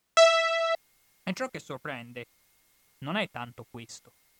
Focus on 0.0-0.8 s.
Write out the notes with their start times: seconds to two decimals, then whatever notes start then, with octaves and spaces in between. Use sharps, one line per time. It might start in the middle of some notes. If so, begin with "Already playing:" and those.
0.17 E5